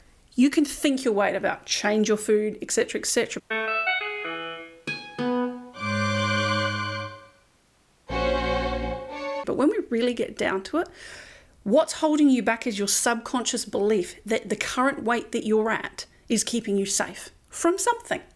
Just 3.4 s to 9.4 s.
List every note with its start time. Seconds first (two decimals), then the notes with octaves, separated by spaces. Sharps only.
3.50 A3
3.67 E5
3.86 F#5
4.00 G#4
4.24 E3
4.87 G#5
5.19 B3
5.77 G#2 C#5 C6 D6 F#6 G6
8.10 A#1 C#4 F#4 C5
9.09 D4 C#5